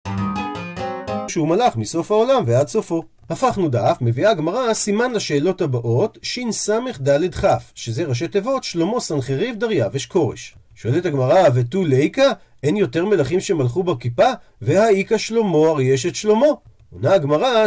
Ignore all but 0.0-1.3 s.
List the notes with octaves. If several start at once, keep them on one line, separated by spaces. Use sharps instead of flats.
G2
D2 D#3
B3 G#4
F3
F#3 C4
G#3 C4